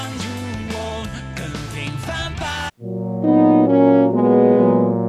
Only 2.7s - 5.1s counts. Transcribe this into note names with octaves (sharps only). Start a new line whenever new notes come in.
A#2 F#3
B3 D#4
A#3 C#4
G#3 B3
A#2 F#3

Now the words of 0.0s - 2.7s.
住我，更平凡拜